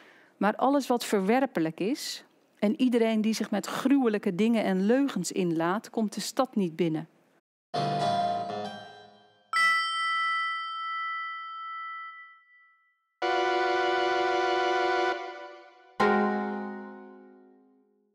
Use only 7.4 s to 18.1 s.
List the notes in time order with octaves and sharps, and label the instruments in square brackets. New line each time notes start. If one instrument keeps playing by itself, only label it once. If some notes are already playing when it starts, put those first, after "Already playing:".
[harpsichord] D2 B2 D3 E3 F3 G3
A1 G3 D#4 F4 G#5 B5
G#2
G5
[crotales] E6 B6
[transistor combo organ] F4 F#4 B4 D5 F#5
[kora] G#3 C4 F#4 A#4